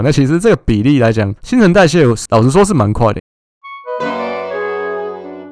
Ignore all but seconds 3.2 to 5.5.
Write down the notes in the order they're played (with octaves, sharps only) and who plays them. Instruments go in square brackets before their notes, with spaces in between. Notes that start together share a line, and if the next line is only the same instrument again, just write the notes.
[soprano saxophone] C#6
[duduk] B4 [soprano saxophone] D#5
[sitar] F#2 B4 [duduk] A#3
[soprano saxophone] D5
[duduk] G#4 [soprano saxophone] C#5
[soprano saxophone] D4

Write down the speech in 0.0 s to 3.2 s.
那其实这个比例来讲，新陈代谢老实说是蛮快的。